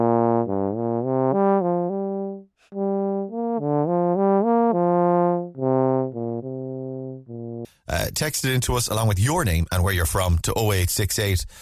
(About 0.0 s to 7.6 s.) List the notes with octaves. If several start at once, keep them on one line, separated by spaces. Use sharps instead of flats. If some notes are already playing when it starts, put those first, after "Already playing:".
Already playing: A#2
G2
A#2
C3
G3
F3
G3
G3
A#3
D3
F3
G3
A#3
F3
C3
A#2
C3
A#2